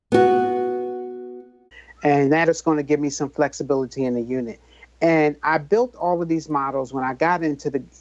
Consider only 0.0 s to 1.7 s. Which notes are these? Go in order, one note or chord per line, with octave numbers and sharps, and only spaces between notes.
B3 F#4